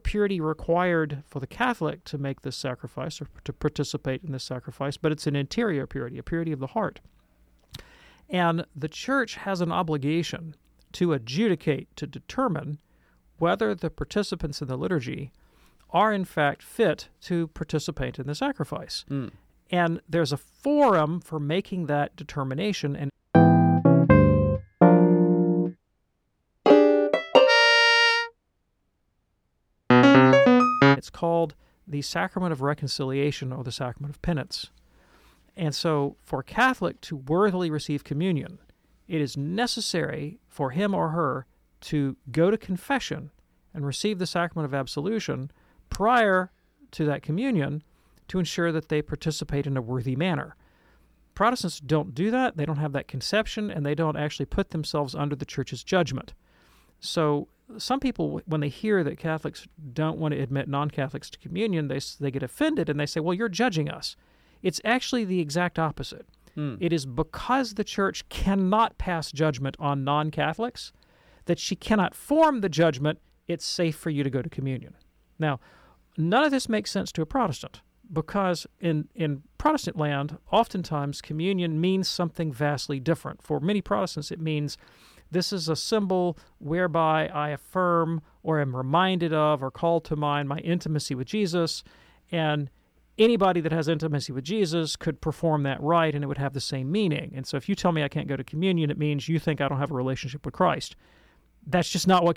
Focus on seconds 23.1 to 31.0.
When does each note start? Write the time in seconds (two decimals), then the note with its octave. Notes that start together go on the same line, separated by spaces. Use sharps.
23.35 G#2 E3 B3 G5
23.85 C3 E3 C#4
24.09 D2 G2 C5
24.81 F3 F#3 D4 F4 A#4
26.66 D4 G4 G#4
27.13 E5
27.35 C5 D5 A#5
27.49 A#4
29.90 B2
30.03 C#4
30.14 C3
30.33 C#5
30.46 B3
30.60 D#6
30.82 C#3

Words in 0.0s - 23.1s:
purity required for the Catholic to make this sacrifice or to participate in this sacrifice, but it's an interior purity, a purity of the heart. And the church has an obligation to adjudicate, to determine whether the participants in the liturgy are in fact fit to participate in the sacrifice. Mm. And there's a forum for making that determination, and